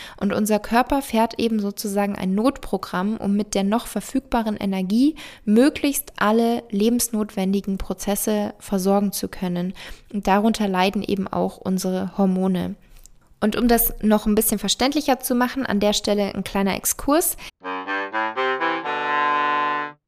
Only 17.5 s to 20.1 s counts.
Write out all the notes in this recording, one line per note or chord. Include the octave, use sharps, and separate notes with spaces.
F#2
G2
A2
C3
C3 E3
B2 D3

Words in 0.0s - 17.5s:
Und unser Körper fährt eben sozusagen ein Notprogramm, um mit der noch verfügbaren Energie möglichst alle lebensnotwendigen Prozesse versorgen zu können. Und darunter leiden eben auch unsere Hormone. Und um das noch ein bisschen verständlicher zu machen, an der Stelle ein kleiner Exkurs.